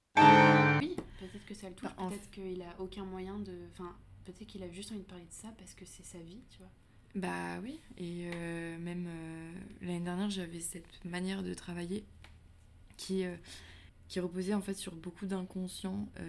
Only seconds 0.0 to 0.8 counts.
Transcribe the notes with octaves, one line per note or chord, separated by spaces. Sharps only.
G#2 D3 G5 A5 A#5 C#7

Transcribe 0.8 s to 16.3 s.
oui, peut-être que ça le touche, Bah, en peut-être qu'il a aucun moyen de. Enfin, peut-être qu'il a juste envie de parler de ça parce que c'est sa vie, tu vois. Bah oui, et euh, même euh, l'année dernière, j'avais cette manière de travailler qui, euh, qui reposait en fait sur beaucoup d'inconscient.